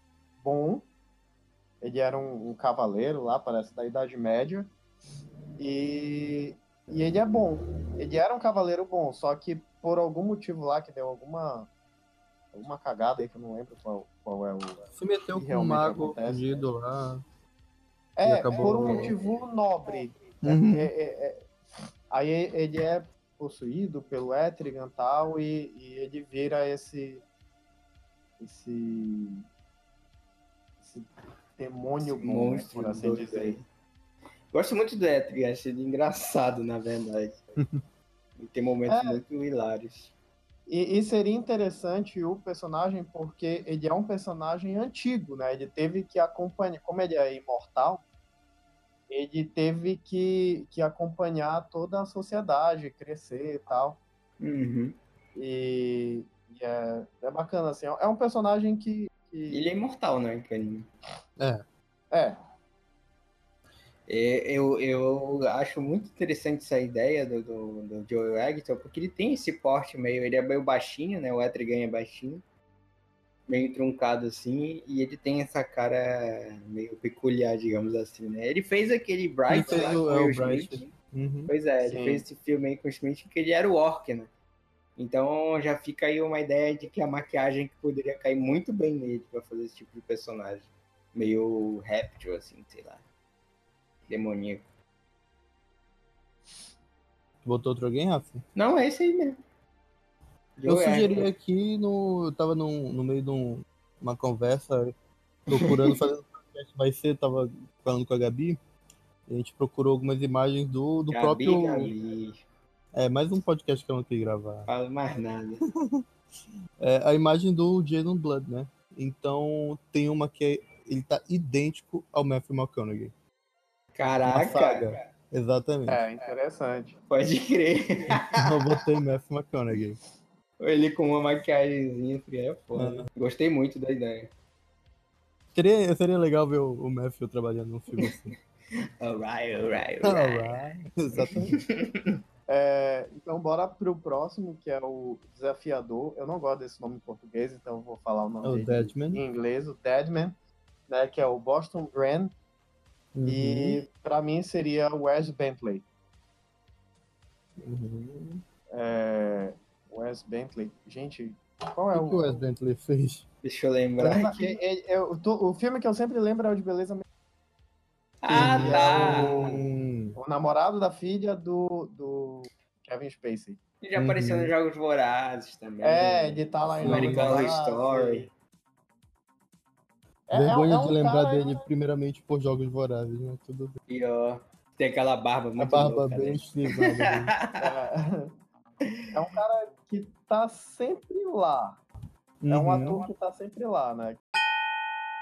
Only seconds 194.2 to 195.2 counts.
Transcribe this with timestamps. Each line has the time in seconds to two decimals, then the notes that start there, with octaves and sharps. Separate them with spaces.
194.34 G#5 A5 F#6 A#6 D#7 G7